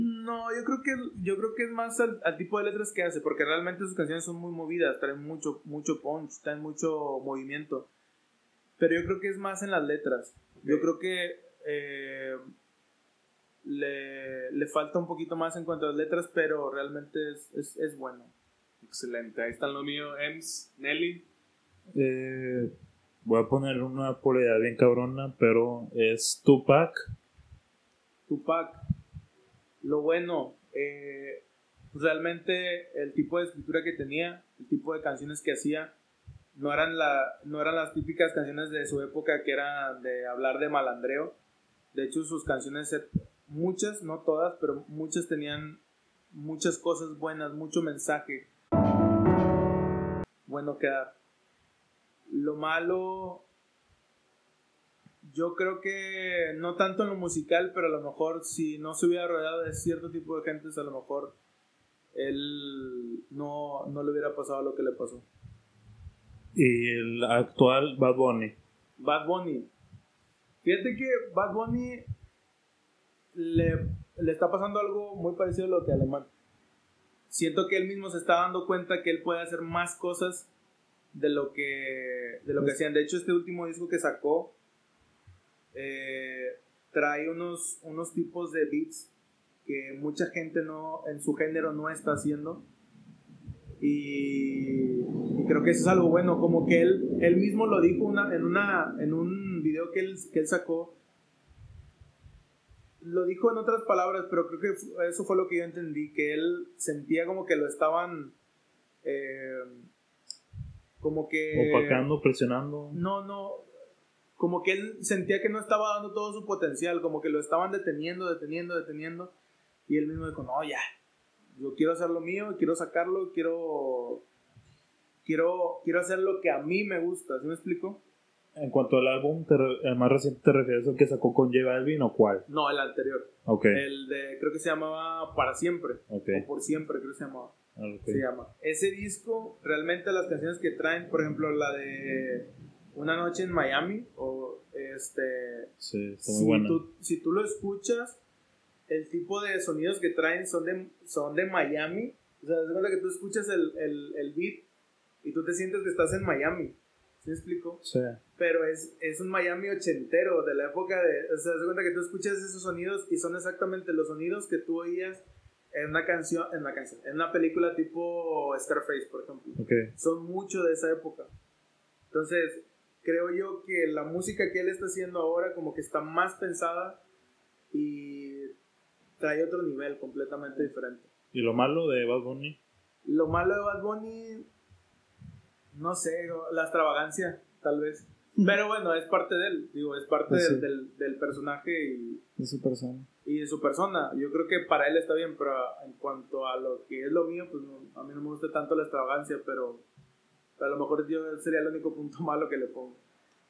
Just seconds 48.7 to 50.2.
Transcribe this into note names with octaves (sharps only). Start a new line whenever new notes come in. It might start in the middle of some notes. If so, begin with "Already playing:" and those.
A1 G2 E3 E4
E4
E2 D3 F#3 F#4